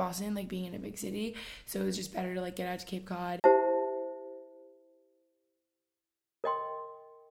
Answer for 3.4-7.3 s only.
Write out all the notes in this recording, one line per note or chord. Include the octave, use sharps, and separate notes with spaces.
E4 G4 C5 E5 A5
A#4 D#5 G5 C6